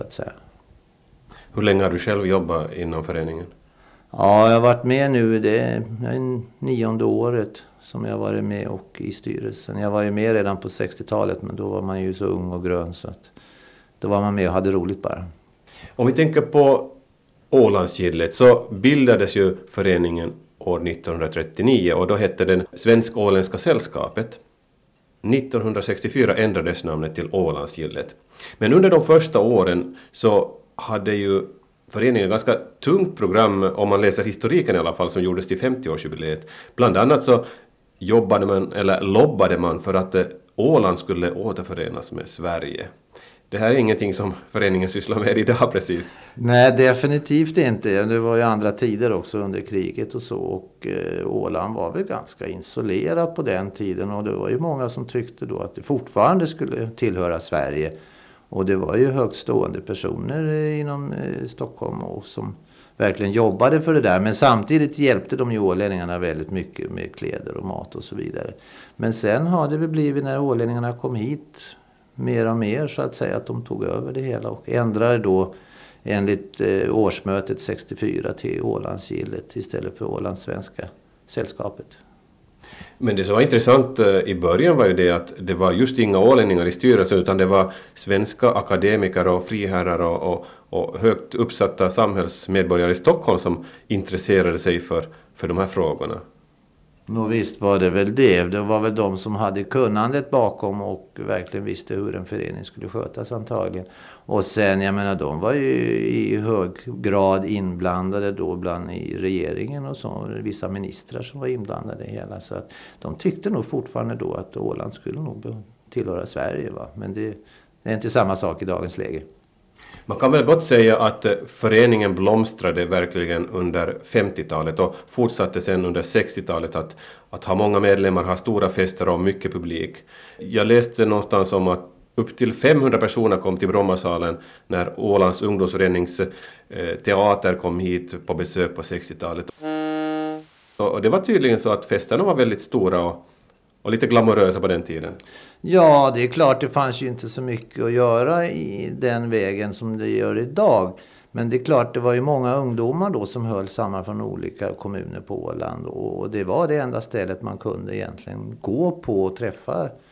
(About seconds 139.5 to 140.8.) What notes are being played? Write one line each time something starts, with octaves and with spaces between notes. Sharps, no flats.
D#3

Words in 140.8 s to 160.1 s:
Och det var tydligen så att festerna var väldigt stora och, och lite glamorösa på den tiden. Ja, det är klart det fanns ju inte så mycket att göra i den vägen som det gör idag. Men det är klart, det var ju många ungdomar då som höll samman från olika kommuner på Åland. Och det var det enda stället man kunde egentligen gå på och träffa